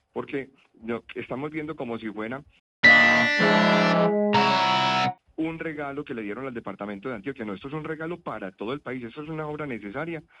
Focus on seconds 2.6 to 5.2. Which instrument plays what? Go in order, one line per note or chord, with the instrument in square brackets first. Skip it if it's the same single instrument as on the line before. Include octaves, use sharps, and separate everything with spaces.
[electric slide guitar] A#2 D#5 F5 [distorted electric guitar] D4 [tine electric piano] B6
[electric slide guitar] F3 E4 [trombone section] G#3
[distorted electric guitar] C2 E4 [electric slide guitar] F#5 A#5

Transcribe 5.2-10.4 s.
un regalo que le dieron al departamento de Antioquia. No, esto es un regalo para todo el país, esto es una obra necesaria